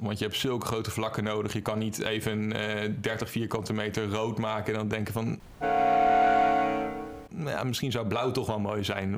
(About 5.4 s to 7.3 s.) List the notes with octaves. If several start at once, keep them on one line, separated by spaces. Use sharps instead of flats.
D#3 A3 C#4 F5 F#5